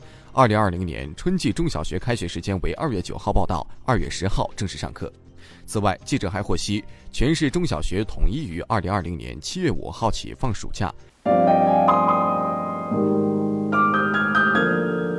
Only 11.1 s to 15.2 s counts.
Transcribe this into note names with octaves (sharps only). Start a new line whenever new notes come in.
G2 F3 C4 D5 F5
D#5 G5
F5 G#5
C6 D#6
C6 D#6
G#2 D#3 G3
D6 F6
D#6 G6
F6 G#6
D#6 G6
D3 F3 A#3 F6 G#6